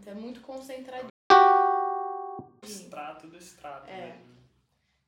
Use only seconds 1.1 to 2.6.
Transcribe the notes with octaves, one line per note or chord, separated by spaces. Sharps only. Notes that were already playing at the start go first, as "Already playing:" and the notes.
F#4 G4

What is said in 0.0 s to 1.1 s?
Então é muito concentradinho.